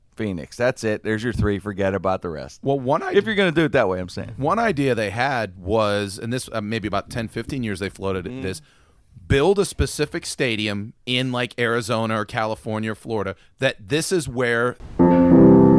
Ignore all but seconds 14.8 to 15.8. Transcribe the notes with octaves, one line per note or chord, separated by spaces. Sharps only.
F2
C3 E3 G3